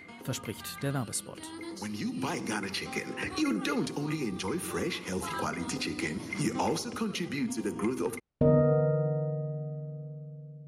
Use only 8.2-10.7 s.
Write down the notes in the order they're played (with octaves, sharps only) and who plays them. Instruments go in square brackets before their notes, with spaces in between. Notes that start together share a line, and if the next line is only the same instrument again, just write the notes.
[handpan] D3 E3 B3 A#4 D#5